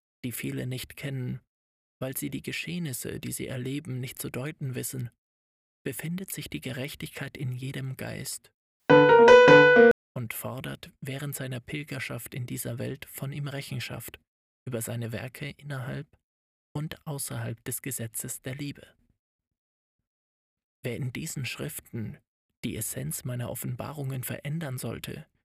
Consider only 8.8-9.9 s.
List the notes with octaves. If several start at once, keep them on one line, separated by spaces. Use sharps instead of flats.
D3 B4
A#4
A#3
B4
D3 B4
A#3